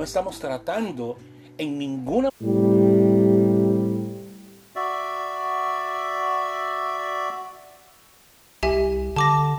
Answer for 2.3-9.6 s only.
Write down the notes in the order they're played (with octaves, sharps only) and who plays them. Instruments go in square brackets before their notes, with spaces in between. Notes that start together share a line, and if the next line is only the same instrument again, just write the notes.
[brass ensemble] A2 C3 G3
[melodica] F#4 D5 E5
[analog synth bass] C2 [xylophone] G4 E5 G#5
[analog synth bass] D3 [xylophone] A5 D6 A#6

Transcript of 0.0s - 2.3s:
estamos tratando en ninguna